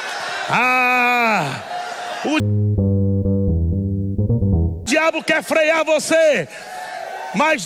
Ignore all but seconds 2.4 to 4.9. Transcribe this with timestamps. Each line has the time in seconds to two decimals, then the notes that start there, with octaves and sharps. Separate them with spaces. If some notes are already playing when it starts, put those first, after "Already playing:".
Already playing: G#2
2.78 G2
3.25 G2
3.47 E2
3.71 G2
4.18 G#2
4.29 A#2
4.41 G2
4.52 E2